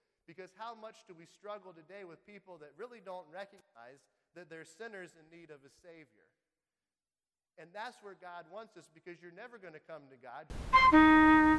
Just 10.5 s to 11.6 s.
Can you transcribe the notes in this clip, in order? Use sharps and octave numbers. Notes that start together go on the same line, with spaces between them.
C6
D#4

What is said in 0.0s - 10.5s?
Because how much do we struggle today with people that really don't recognize that they're sinners in need of a Savior. And that's where God wants us because you're never going to come to God.